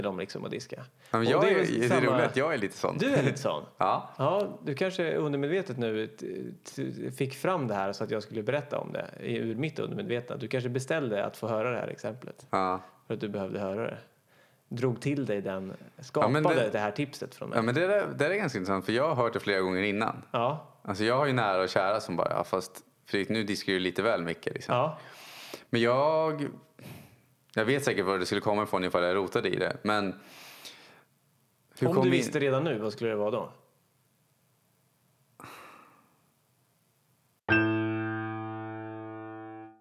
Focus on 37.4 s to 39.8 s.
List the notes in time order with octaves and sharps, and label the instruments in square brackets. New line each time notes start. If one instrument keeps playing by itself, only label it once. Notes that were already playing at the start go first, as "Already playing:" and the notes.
[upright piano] A2 G6 E7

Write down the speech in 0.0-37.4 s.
de liksom att diska. Mm. Ja, jag det är, det är samma- roligt att jag är lite sån. Du är lite sån? Ja. Ja, du kanske undermedvetet nu fick fram det här så att jag skulle berätta om det ur mitt undermedvetna. Du kanske beställde att få höra det här exemplet Ja. för att du behövde höra det. Drog till dig den, skapade men det- det, här tipset från mig. ja, men det, där, det där är ganska intressant för jag har hört det flera gånger innan. Ja, Alltså jag har ju nära och kära som bara, ja fast Fredrik nu diskar du lite väl mycket liksom. ja. Men jag, jag vet säkert var det skulle komma ifrån ifall jag rotade i det. Men Om du vi- visste redan nu, vad skulle det vara då?